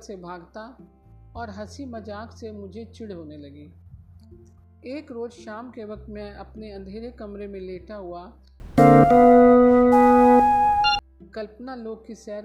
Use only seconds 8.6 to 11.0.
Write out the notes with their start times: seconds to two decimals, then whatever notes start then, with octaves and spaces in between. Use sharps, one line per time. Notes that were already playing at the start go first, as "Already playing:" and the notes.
8.78 D3 A#3 C4 F5
9.10 B3
9.92 G#5
10.84 F6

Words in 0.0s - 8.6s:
से भागता और हँसी मज़ाक से मुझे चिढ़ होने लगी। एक रोज़ शाम के वक्त मैं अपने अंधेरे कमरे में लेटा हुआ